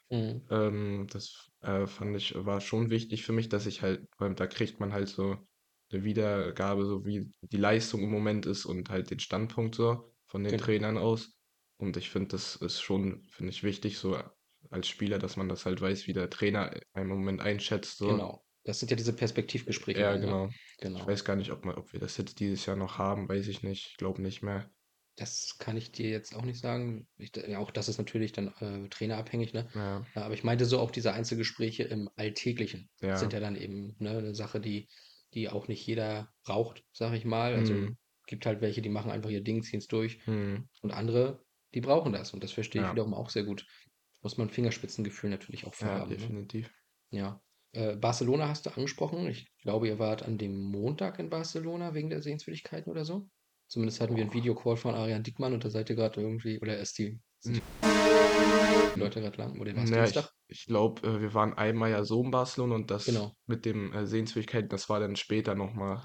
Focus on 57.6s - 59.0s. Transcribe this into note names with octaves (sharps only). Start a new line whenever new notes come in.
G#3 A3 D#4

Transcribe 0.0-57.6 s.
Mhm. Ähm, das äh, fand ich, war schon wichtig für mich, dass ich halt, weil da kriegt man halt so eine Wiedergabe, so wie die Leistung im Moment ist und halt den Standpunkt so von den Genau. Trainern aus. Und ich finde, das ist schon, finde ich, wichtig, so als Spieler, dass man das halt weiß, wie der Trainer einen Moment einschätzt. So. Genau. Das sind ja diese Perspektivgespräche Ja, dann, ne? genau. Ich Genau. weiß gar nicht, ob man, ob wir das jetzt dieses Jahr noch haben, weiß ich nicht. Ich glaube nicht mehr. Das kann ich dir jetzt auch nicht sagen. Ich, ja, auch das ist natürlich dann äh, trainerabhängig, ne? Ja, Ja, aber ich meinte so auch diese Einzelgespräche im Alltäglichen ja. sind ja dann eben ne, eine Sache, die, die auch nicht jeder braucht, sag ich mal. Also Mhm. gibt halt welche, die machen einfach ihr Ding, ziehen es durch Mhm. und andere, die brauchen das und das verstehe ich Ja. wiederum auch sehr gut. Muss man Fingerspitzengefühl natürlich auch für Ja, haben. Ne? definitiv. Ja. Äh, Barcelona hast du angesprochen. Ich glaube, ihr wart an dem Montag in Barcelona wegen der Sehenswürdigkeiten oder so. Zumindest hatten wir einen. Videocall von Arian Dickmann und da seid ihr gerade irgendwie, oder erst die, sind die